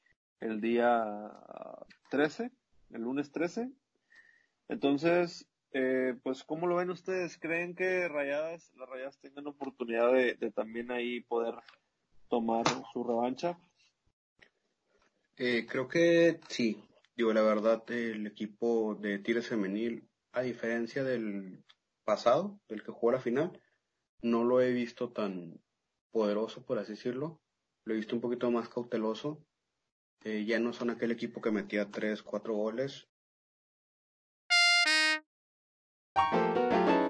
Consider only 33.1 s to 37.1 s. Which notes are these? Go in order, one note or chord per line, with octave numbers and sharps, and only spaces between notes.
F5
D#4
G5 A#5 C#6
F3 A3 A#3 G4 A4 C5
B3 F#4 A#4
F#3 A3 F4 G4
C#4 D#4 E4 G#4 B4 A5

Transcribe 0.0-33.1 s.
el día 13, el lunes 13. Entonces, eh, pues ¿cómo lo ven ustedes? ¿Creen que Rayadas, las Rayadas tengan oportunidad de, de también ahí poder tomar su revancha? Eh, creo que sí. Digo, la verdad, el equipo de Tigres femenil a diferencia del pasado, del que jugó la final, no lo he visto tan poderoso, por así decirlo. Lo he visto un poquito más cauteloso. Eh, ya no son aquel equipo que metía tres, cuatro goles.